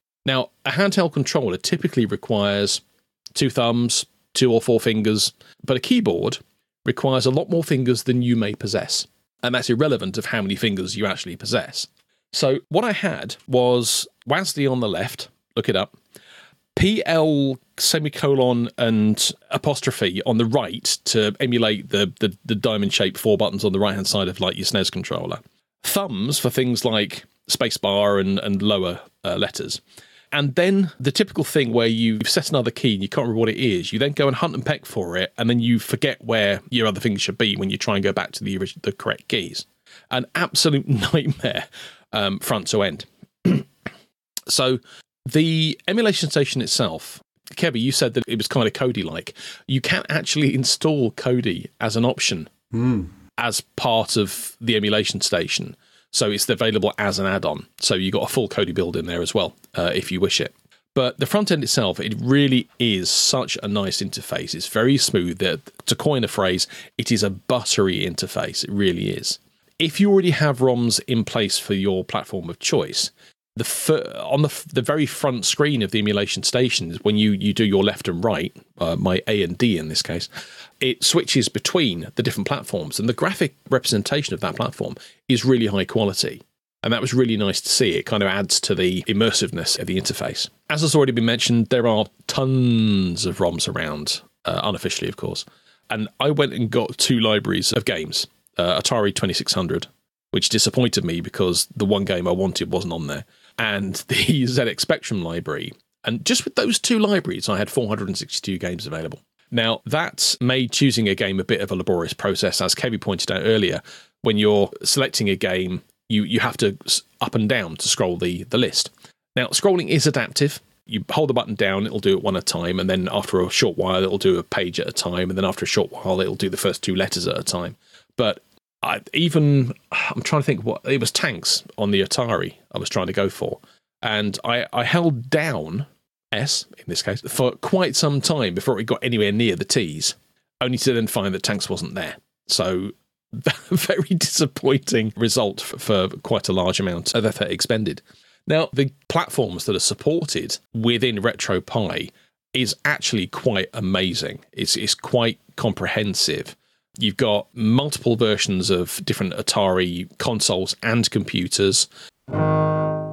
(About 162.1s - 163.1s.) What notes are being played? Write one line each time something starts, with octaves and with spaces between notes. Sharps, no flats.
G#1 D#3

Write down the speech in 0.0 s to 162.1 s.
Now, a handheld controller typically requires two thumbs, two or four fingers, but a keyboard requires a lot more fingers than you may possess. And that's irrelevant of how many fingers you actually possess. So, what I had was WASD on the left, look it up, PL semicolon and apostrophe on the right to emulate the, the, the diamond shaped four buttons on the right hand side of like your SNES controller thumbs for things like spacebar and, and lower uh, letters. And then the typical thing where you've set another key and you can't remember what it is, you then go and hunt and peck for it, and then you forget where your other things should be when you try and go back to the the correct keys. An absolute nightmare, um, front to end. so the emulation station itself, Kevie, you said that it was kind of Kodi like. You can actually install Kodi as an option Mm. as part of the emulation station. So it's available as an add-on. So you got a full Kodi build in there as well, uh, if you wish it. But the front end itself, it really is such a nice interface. It's very smooth. To coin a phrase, it is a buttery interface. It really is. If you already have ROMs in place for your platform of choice, the on the the very front screen of the emulation stations, when you you do your left and right, uh, my A and D in this case, it switches between the different platforms, and the graphic representation of that platform is really high quality. And that was really nice to see. It kind of adds to the immersiveness of the interface. As has already been mentioned, there are tons of ROMs around, uh, unofficially, of course. And I went and got two libraries of games uh, Atari 2600, which disappointed me because the one game I wanted wasn't on there and the ZX Spectrum library. And just with those two libraries, I had 462 games available. Now, that made choosing a game a bit of a laborious process. As Kevie pointed out earlier, when you're selecting a game, you, you have to up and down to scroll the, the list. Now, scrolling is adaptive. You hold the button down, it'll do it one at a time, and then after a short while, it'll do a page at a time, and then after a short while, it'll do the first two letters at a time. But I, even I'm trying to think what it was tanks on the Atari I was trying to go for, and I, I held down S in this case for quite some time before it got anywhere near the T's, only to then find that tanks wasn't there. So very disappointing result for, for quite a large amount of effort expended. Now the platforms that are supported within RetroPie is actually quite amazing. It's it's quite comprehensive You've got multiple versions of different Atari consoles and computers.